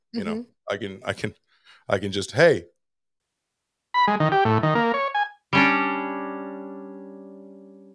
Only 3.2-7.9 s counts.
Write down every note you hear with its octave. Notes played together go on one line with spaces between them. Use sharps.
B5
G#3
D#3
G4
A2
D#3
A#3
C#5
G#5
G3 C#4 D4